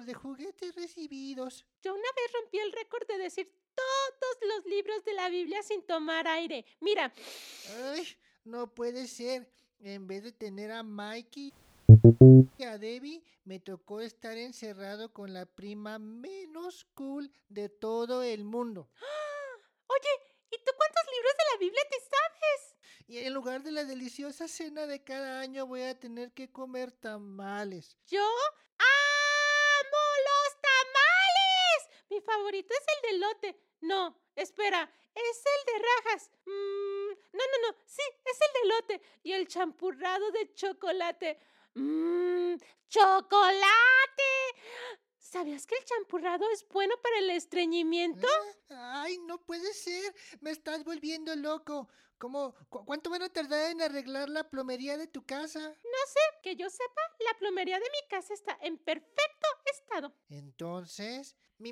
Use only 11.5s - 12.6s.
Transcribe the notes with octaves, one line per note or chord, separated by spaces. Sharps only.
A2
A#2
C3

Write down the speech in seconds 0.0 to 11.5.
de juguetes recibidos. Yo una vez rompí el récord de decir todos los libros de la Biblia sin tomar aire. Mira, Ay, no puede ser. En vez de tener a Mikey